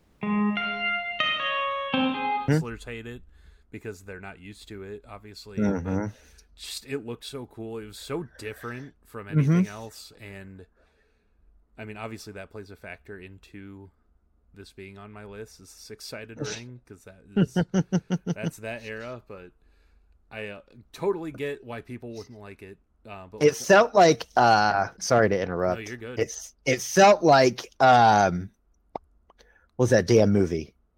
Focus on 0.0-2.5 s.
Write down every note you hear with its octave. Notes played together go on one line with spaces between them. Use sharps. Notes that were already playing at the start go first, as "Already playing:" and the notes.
G#3
F5
D#5
C#5
C4
G#4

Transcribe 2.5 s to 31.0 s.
wrestlers hate it because they're not used to it, obviously. Mhm. But just it looked so cool. It was so different from Mm-hmm. anything else, and I mean, obviously that plays a factor into this being on my list is six sided ring because that is that's that era. But I uh, totally get why people wouldn't like it. Uh, but it felt like uh sorry to interrupt. No, you're good. It's it felt like um what was that damn movie